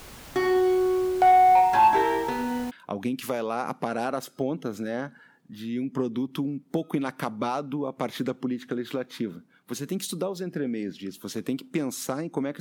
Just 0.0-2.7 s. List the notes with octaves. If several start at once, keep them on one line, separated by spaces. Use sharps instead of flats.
F#4
F#5
A#5
A2 F4 A5
E4 G4 A#4
B3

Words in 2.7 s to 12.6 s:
alguém que vai lá aparar as pontas, né? De um produto um pouco inacabado a partir da política legislativa. Você tem que estudar os entremeios disso, você tem que pensar em como é que